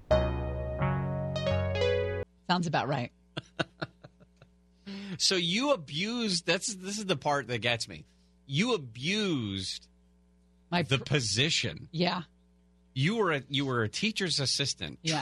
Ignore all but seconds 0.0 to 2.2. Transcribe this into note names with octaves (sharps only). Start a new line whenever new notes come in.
C#2 B2 F#3 D#5
F#2 C#3 F#3
D#5
F#2 F#3 C#5
G#4
B4